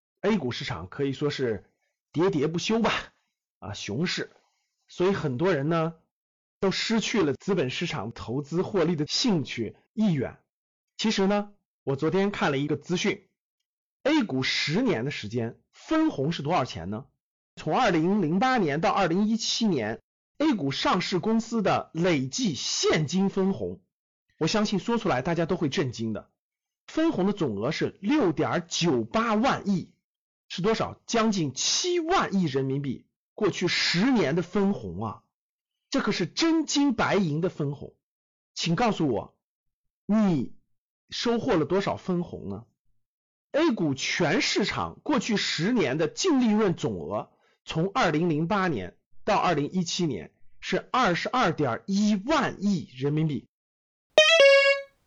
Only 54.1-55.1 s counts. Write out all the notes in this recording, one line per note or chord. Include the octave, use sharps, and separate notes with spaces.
D#5
E5
C#5